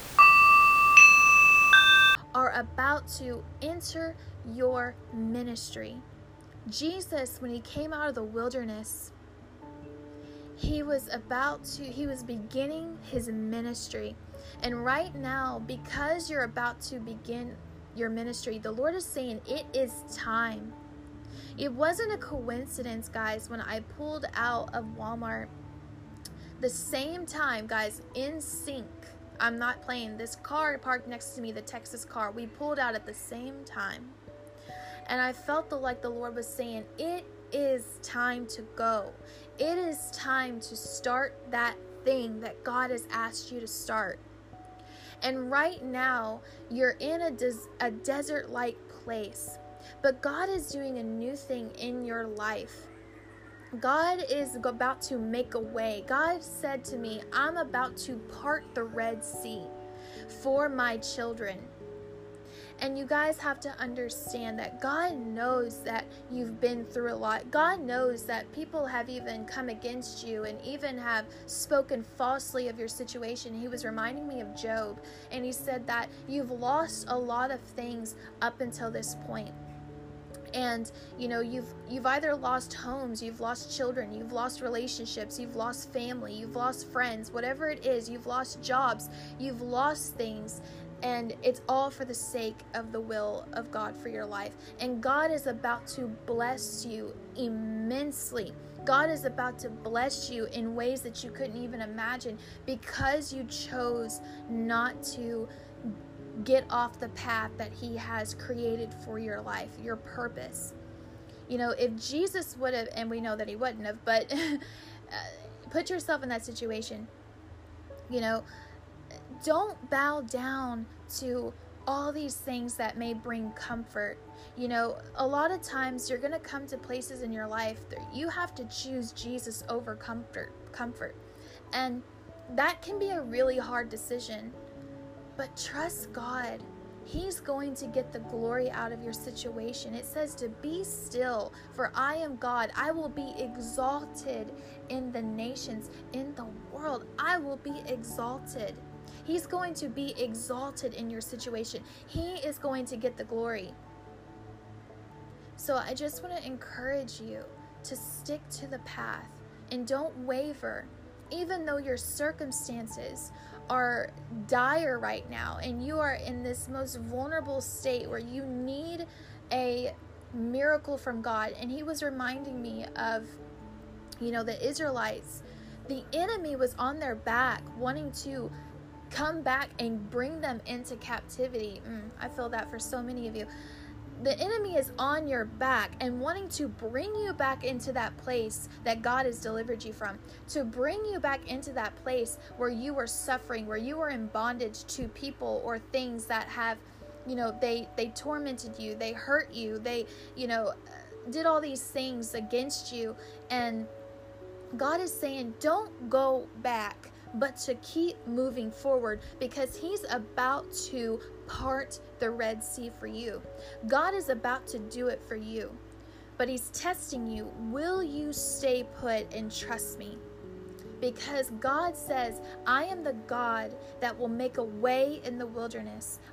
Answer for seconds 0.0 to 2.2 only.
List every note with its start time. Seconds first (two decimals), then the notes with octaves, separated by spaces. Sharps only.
0.19 D6
0.97 E7
1.73 G6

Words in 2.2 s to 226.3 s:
are about to enter your ministry. Jesus, when he came out of the wilderness, he was about to, he was beginning his ministry. And right now, because you're about to begin your ministry, the Lord is saying it is time. It wasn't a coincidence, guys, when I pulled out of Walmart the same time, guys, in sync. I'm not playing. This car parked next to me, the Texas car, we pulled out at the same time. And I felt the, like the Lord was saying, It is time to go. It is time to start that thing that God has asked you to start. And right now, you're in a, des- a desert like place. But God is doing a new thing in your life. God is about to make a way. God said to me, I'm about to part the Red Sea for my children. And you guys have to understand that God knows that you've been through a lot. God knows that people have even come against you and even have spoken falsely of your situation. He was reminding me of Job, and he said that you've lost a lot of things up until this point. and you know you've you've either lost homes you've lost children you've lost relationships you've lost family you've lost friends whatever it is you've lost jobs you've lost things and it's all for the sake of the will of God for your life. And God is about to bless you immensely. God is about to bless you in ways that you couldn't even imagine because you chose not to get off the path that He has created for your life, your purpose. You know, if Jesus would have, and we know that He wouldn't have, but uh, put yourself in that situation. You know, don't bow down to all these things that may bring comfort. You know, a lot of times you're going to come to places in your life that you have to choose Jesus over comfort, comfort. And that can be a really hard decision. But trust God. He's going to get the glory out of your situation. It says to be still, for I am God. I will be exalted in the nations, in the world. I will be exalted. He's going to be exalted in your situation. He is going to get the glory. So I just want to encourage you to stick to the path and don't waver. Even though your circumstances are dire right now and you are in this most vulnerable state where you need a miracle from God. And He was reminding me of, you know, the Israelites. The enemy was on their back wanting to come back and bring them into captivity. Mm, I feel that for so many of you. The enemy is on your back and wanting to bring you back into that place that God has delivered you from, to bring you back into that place where you were suffering, where you were in bondage to people or things that have, you know, they they tormented you, they hurt you, they, you know, did all these things against you and God is saying, don't go back but to keep moving forward because He's about to part the Red Sea for you. God is about to do it for you, but He's testing you. Will you stay put and trust me? Because God says, I am the God that will make a way in the wilderness.